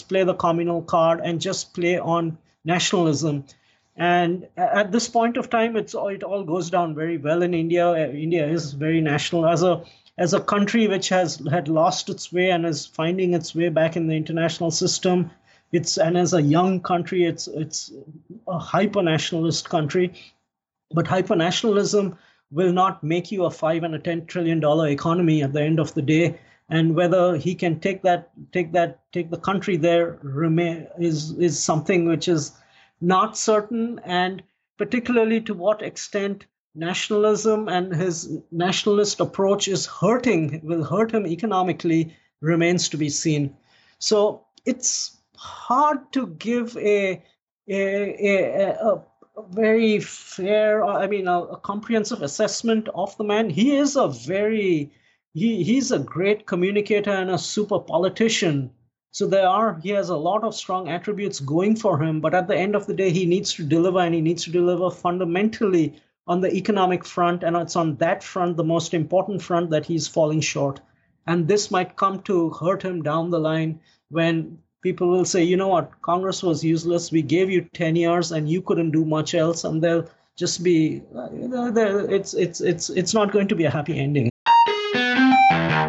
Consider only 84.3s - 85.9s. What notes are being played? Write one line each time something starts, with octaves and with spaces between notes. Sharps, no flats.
A#5
G#4
B3
C4
G5
E2
D#2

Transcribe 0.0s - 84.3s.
play the communal card, and just play on nationalism. And at this point of time, it's it all goes down very well in India. Uh, India is very national as a as a country which has had lost its way and is finding its way back in the international system it's and as a young country it's it's a hyper nationalist country. But hyper nationalism will not make you a 5 and a 10 trillion dollar economy at the end of the day. And whether he can take that take that take the country there remain is is something which is not certain. And particularly to what extent nationalism and his nationalist approach is hurting, will hurt him economically, remains to be seen. So it's hard to give a, a, a, a very fair, I mean, a, a, comprehensive assessment of the man. He is a very, he, he's a great communicator and a super politician. So there are, he has a lot of strong attributes going for him, but at the end of the day, he needs to deliver and he needs to deliver fundamentally on the economic front, and it's on that front, the most important front, that he's falling short. And this might come to hurt him down the line when people will say, you know what, Congress was useless. We gave you 10 years and you couldn't do much else. And they'll just be, it's, it's, it's, it's not going to be a happy ending